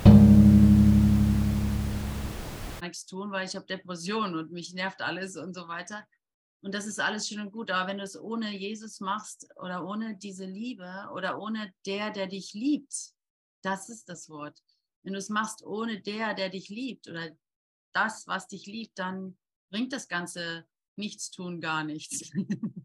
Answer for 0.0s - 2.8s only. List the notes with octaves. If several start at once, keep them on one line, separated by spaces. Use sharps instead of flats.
C#2 G#2 D#3 G3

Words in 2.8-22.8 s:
nichts tun, weil ich habe Depressionen und mich nervt alles und so weiter. Und das ist alles schön und gut. Aber wenn du es ohne Jesus machst oder ohne diese Liebe oder ohne der, der dich liebt, das ist das Wort. Wenn du es machst ohne der, der dich liebt oder das, was dich liebt, dann bringt das ganze Nichtstun gar nichts.